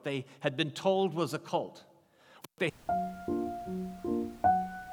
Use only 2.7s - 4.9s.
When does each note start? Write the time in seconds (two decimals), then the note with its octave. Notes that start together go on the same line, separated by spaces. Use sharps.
2.89 F#3 F5
3.28 A#3 D4 F4
3.66 F#3
4.04 A#3 D4 F4
4.44 F#3 F#5